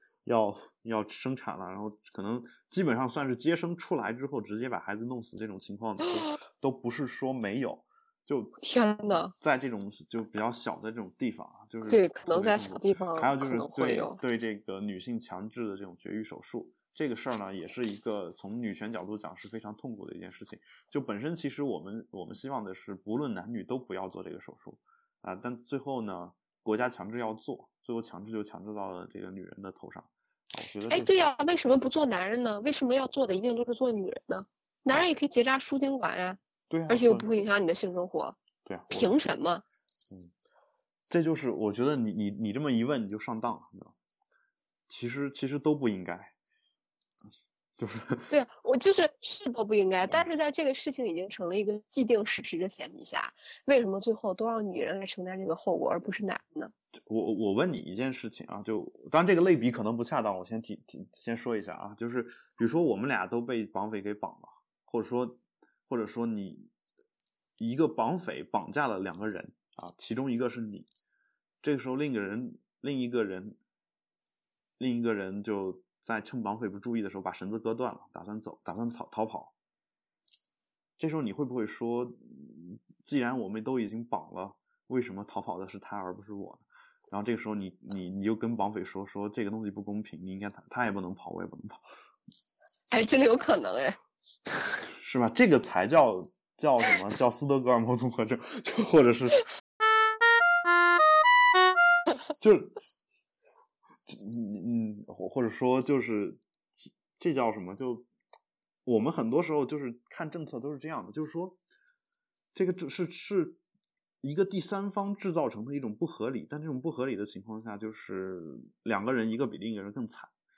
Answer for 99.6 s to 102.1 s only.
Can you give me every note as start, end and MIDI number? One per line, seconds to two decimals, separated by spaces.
99.80 100.10 69
100.21 100.37 70
100.40 100.58 77
100.65 100.95 65
100.99 101.22 75
101.24 101.53 83
101.54 101.69 66
101.76 101.98 77